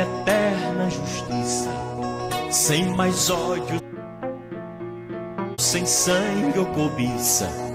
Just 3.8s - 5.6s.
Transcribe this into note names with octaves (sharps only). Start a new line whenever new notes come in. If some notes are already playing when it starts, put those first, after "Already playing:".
Already playing: A#2 C#4
F3 A3
A#2 C4
F3 A3
A#2
F3 A3
A#2 G3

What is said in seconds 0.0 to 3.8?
eterna justiça, sem mais ódio,